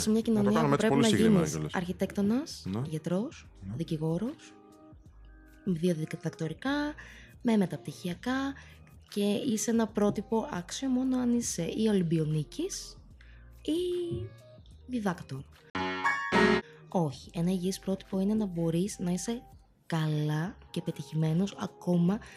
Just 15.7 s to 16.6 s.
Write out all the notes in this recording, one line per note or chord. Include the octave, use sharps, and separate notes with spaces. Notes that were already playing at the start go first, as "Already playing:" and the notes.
F#2
A#5 C#6 G#6 A6
C2 F#3 G#3 A3 A#5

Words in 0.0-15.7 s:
σε μια Να το κοινωνία κάνουμε που έτσι πρέπει πολύ να συγκεκριμένα γίνεις κιόλας. αρχιτέκτονας, Ναι. γιατρός, δικηγόρος, με δύο διδακτορικά, με μεταπτυχιακά και είσαι ένα πρότυπο άξιο μόνο αν είσαι ή Ολυμπιονίκης ή διδάκτορ.